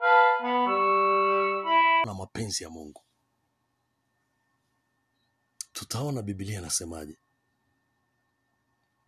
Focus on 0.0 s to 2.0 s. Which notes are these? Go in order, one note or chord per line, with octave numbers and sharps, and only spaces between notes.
B4 F5 A5
B3 B5
G3 C#6 E6
E4 B5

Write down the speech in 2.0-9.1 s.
na mapenzi ya mungu. Tutaona Biblia inasemaje.